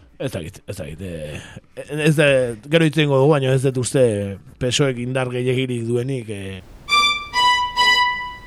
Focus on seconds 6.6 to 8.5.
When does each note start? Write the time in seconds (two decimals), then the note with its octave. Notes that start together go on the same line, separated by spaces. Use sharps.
6.89 D6
7.34 B5
7.77 B5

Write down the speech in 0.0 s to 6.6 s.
Ez dakit, ez dakit. Eh, ez da, gero itzen godu, baina ez dut uste pesoek indar gehiagirik duenik e,